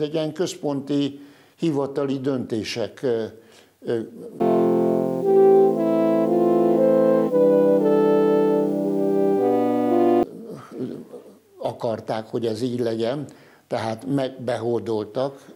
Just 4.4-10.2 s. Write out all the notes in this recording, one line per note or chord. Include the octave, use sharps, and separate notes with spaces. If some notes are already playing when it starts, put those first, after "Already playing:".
Already playing: C3 F3 A3 F4
E3 A3 C4 G4
E4
F4
C5
E3 G3 D4 B4
A4
G4
B2 B3 D4
F4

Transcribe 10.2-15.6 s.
akarták, hogy ez így legyen, tehát megbehódoltak